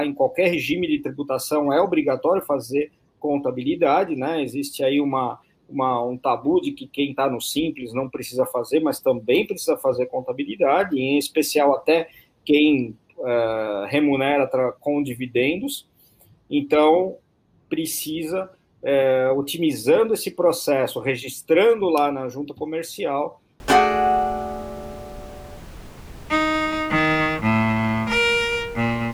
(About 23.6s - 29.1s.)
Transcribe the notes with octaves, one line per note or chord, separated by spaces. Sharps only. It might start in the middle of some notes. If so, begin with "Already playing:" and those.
A3 D4 F4 F#4 G#4 F#5
D#4
D#3
A2
A#4
A#2